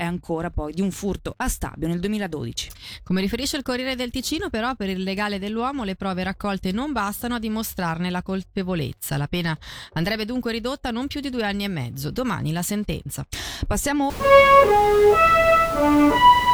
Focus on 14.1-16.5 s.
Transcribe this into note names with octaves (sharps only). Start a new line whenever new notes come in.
C#5
G#4
E5
D4
B5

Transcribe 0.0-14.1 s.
ancora poi di un furto a Stabio nel 2012. Come riferisce il Corriere del Ticino però per il legale dell'uomo le prove raccolte non bastano a dimostrarne la colpevolezza. La pena andrebbe dunque ridotta a non più di due anni e mezzo. Domani la sentenza. Passiamo